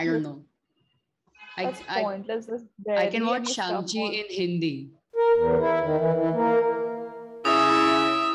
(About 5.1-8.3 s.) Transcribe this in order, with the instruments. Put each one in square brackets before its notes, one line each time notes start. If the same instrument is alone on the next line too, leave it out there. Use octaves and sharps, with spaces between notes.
[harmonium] A#4
E2
E4
D#3
E3
E3
A#3
[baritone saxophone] C#3 [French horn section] E4 [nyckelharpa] E5 [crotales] D#6